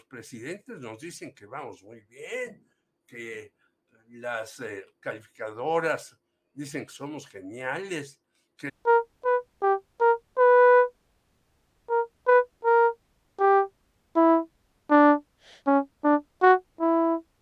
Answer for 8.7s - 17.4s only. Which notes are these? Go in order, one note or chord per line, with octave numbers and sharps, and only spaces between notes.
A#4
B4
G4
A#4
B4
A#4
B4
A#4
G4
E4
D4
C#4
D4
F#4
E4